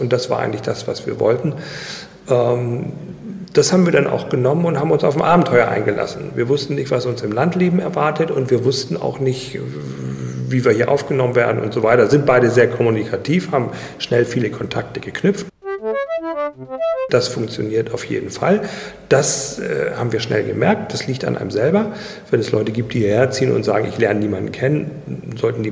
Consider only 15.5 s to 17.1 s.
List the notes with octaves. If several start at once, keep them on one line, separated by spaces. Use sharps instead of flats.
G4
A3
C#5
E5
E4
D4
C3
C4
E5
C5